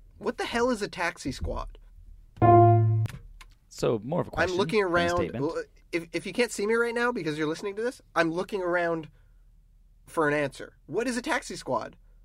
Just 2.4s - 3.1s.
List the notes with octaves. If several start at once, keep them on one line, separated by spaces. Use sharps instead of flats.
A2 F4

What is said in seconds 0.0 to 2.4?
what the hell is a taxi squad?